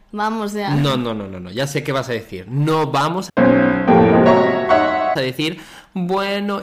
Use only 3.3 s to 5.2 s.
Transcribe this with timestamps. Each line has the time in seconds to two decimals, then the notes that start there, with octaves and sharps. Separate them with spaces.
3.37 B1 C#4 C5
3.88 F2 A2 G3 A#3 G5
4.13 C3 F3 G#3
4.25 F#4 C#5 E5 A#5 C#6
4.69 D#4 C#5 E5 F#5 C6 C#6